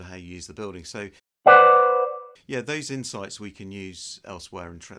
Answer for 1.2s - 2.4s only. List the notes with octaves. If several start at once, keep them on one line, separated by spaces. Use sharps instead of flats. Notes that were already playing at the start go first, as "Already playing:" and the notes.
B4 C5 D5 F#5